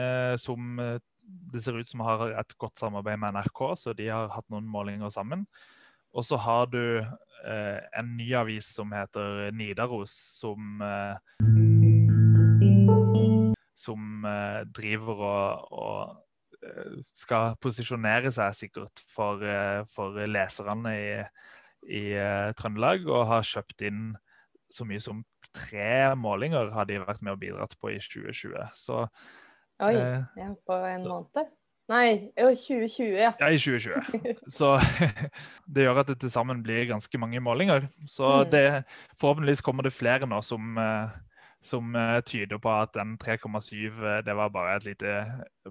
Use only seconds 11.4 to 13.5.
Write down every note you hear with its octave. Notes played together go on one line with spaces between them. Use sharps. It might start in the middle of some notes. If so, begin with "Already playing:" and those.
Already playing: A2
E3
E3
A2
A2
G3
A4
A3